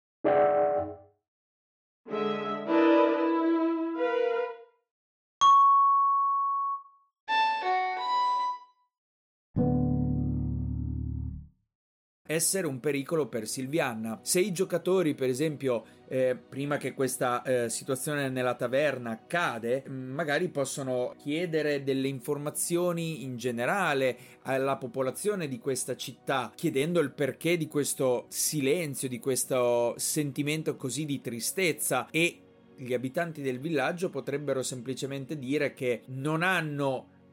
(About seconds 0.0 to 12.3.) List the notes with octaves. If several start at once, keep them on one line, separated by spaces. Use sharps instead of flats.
D#4 G#4 D5 E5 F#5 G5
D3 G#3 E5
D4 E4 A#4 B4 D5 D#5
E4
A#4 B4 F5
C#6
A5
F#4
B5
D1 D3 B3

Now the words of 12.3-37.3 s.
essere un pericolo per Silviana. Se i giocatori, per esempio, eh, prima che questa eh, situazione nella taverna accade, mm, magari possono chiedere delle informazioni in generale alla popolazione di questa città, chiedendo il perché di questo silenzio, di questo sentimento così di tristezza e gli abitanti del villaggio potrebbero semplicemente dire che non hanno